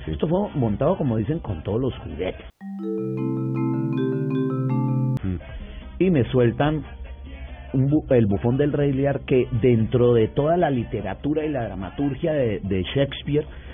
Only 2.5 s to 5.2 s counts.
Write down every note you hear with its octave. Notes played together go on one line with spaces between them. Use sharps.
G3
E4 A4
C3
A3 C4 E4
C3
A3 C4 E4
D3
C4 G4
D3
C4 G4
C3
A3 D4
C3